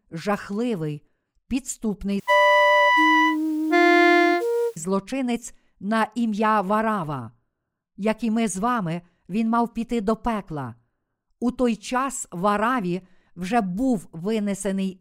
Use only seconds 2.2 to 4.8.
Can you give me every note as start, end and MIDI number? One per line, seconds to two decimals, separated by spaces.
2.29 2.88 74
2.29 3.30 83
2.97 4.33 63
3.72 4.38 65
4.40 4.67 70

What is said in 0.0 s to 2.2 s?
жахливий, підступний